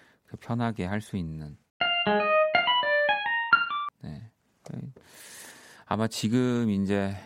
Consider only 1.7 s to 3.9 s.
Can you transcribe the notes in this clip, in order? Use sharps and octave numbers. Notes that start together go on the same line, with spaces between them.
F5
G#3
D#5
F5
B5
D5
G#5
A#5
F6
D6